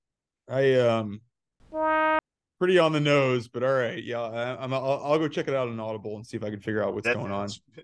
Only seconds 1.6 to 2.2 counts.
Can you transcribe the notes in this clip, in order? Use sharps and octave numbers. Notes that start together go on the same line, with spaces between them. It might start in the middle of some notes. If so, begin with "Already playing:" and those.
D#4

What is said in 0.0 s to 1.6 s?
I um